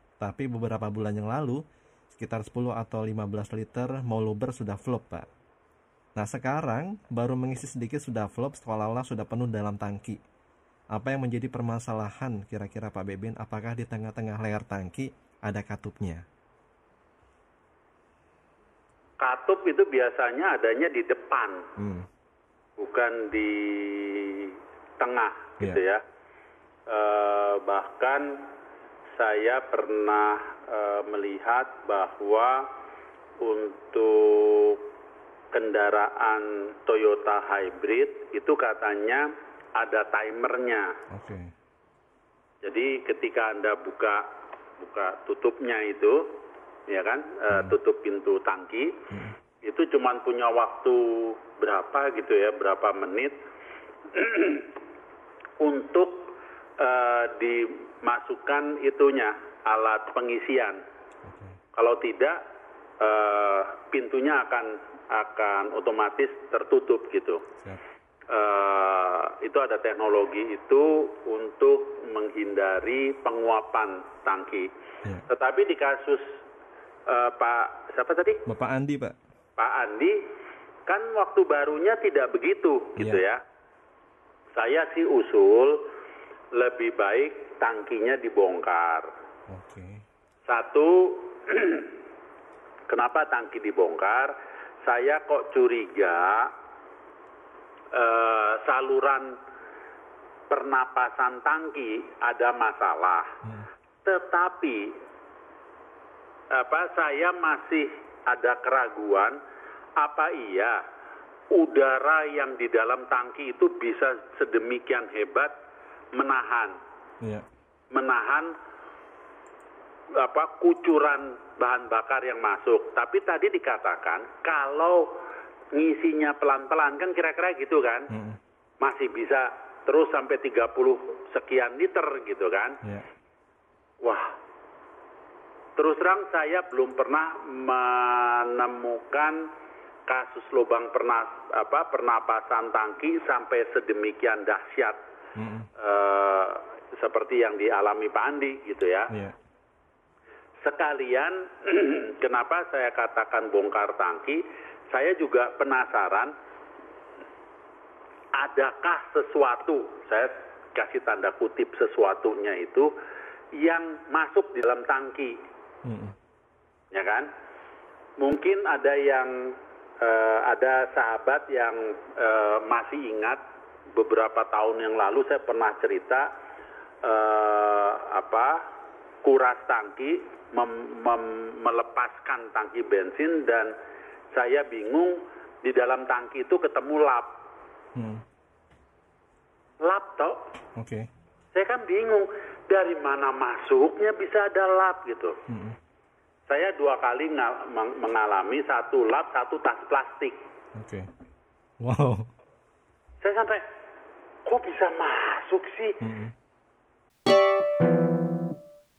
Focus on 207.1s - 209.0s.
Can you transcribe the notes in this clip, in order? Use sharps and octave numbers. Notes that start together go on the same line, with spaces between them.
G4 D5 E5 C#6
E3 F3 B3